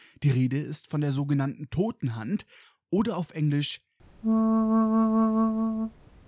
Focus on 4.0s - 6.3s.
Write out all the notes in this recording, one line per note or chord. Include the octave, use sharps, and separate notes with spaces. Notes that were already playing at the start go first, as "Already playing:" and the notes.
A3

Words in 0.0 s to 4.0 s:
Die Rede ist von der sogenannten Totenhand oder auf Englisch